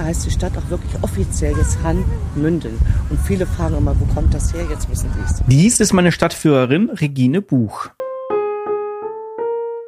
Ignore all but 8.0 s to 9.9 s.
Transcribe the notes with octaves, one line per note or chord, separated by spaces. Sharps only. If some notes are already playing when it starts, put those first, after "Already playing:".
Already playing: C5
G#4
G#4
A4
A#4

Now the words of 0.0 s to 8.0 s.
heißt die Stadt auch wirklich offiziell jetzt Han Münden. Und viele fragen immer, wo kommt das her? Jetzt wissen sie es. Dies ist meine Stadtführerin Regine Buch,